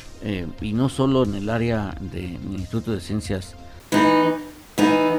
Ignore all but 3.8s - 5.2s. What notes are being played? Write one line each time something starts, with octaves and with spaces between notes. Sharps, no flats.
E3 B3 D#4
E3 B3 D#4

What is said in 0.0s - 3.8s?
eh, y no solo en el área del de Instituto de Ciencias